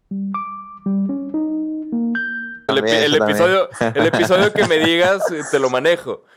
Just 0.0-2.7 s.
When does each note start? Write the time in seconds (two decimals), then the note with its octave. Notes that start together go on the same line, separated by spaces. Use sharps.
0.11 G3
0.34 D6
0.86 G3
1.09 C#4
1.34 D#4
1.93 A#3
2.15 G6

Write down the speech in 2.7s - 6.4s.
El, epi- también, el episodio, el episodio que me digas, eh, te lo manejo.